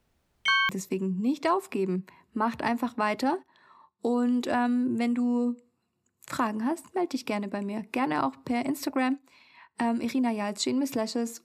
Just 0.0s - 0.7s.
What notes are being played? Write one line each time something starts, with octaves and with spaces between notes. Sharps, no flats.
C#6 G6 C#7 G7